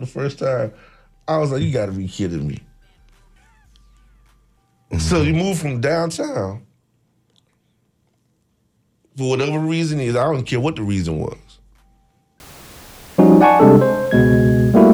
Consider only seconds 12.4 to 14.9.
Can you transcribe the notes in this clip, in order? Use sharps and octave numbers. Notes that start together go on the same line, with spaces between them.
F3 G3 C#4 D#4 F#4
D5 F#5 G#5 A5 C#6
C3 G3 G#3 D4 A4
C5
C#2 B2 G#3 G#6
G3 A3 A#3 E4 F#4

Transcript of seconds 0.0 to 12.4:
the first time, I was like, you gotta be kidding me. So mm-hmm. you move from downtown for whatever reason is, I don't care what the reason was.